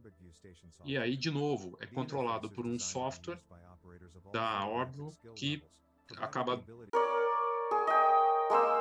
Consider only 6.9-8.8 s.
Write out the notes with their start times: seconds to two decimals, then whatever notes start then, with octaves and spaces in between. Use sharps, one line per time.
6.93 A#4 C#5 D5
7.71 G#4
7.87 D#5 G5
8.50 G#3 A#3 C5 E6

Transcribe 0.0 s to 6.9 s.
E aí, de novo, é controlado por um software da Orbital que acaba